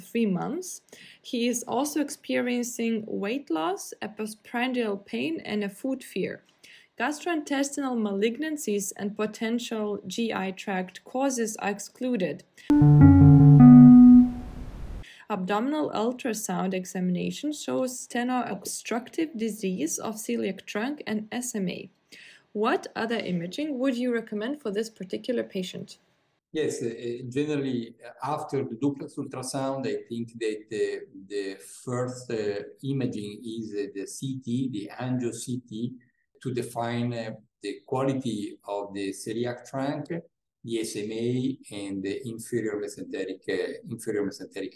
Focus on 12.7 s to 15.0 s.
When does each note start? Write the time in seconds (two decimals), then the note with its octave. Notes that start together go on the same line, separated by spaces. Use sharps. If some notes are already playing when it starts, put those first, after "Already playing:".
Already playing: D4
12.81 D3
13.01 F#2 C#4
13.21 D3
13.40 D3
13.60 D3 B3